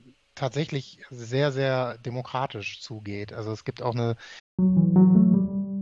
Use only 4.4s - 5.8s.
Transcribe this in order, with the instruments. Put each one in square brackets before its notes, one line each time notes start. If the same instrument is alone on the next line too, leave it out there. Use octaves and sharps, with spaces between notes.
[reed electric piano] F#3
E3
F#3
A3
G3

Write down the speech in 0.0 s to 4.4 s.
tatsächlich sehr, sehr demokratisch zugeht. Also es gibt auch eine